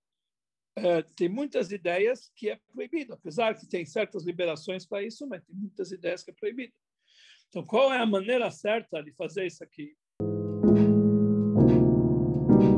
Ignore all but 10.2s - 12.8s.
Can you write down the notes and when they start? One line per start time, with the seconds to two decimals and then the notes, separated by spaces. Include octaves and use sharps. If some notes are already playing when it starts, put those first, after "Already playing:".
Already playing: G#2 E3 G#3
10.63 A2 E3 G#3
11.55 D2 C3 F3 A#3 D#4
12.48 C#2 B2 G3 A#3 D#4